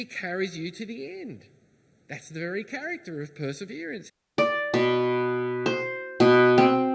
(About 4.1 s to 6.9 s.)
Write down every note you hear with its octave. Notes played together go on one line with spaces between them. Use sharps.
D5
B2
C5
B2
C4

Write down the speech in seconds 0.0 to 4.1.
carries you to the end. That's the very character of perseverance,